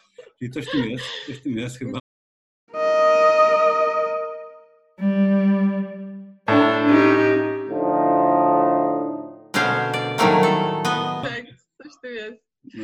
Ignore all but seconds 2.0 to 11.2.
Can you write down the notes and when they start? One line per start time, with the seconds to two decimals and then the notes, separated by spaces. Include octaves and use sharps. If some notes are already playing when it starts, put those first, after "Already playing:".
2.75 A#4 D#5
5.00 G3
6.48 A2 D4
6.89 C#4 D#4 G4
7.70 A2 D3 F3 D#4
9.54 B2 D3 B3 C#4 C5 F5
9.93 D5
10.18 A2 D#3 F#3 G3 A3 A#3
10.43 A4
10.85 B3 D#5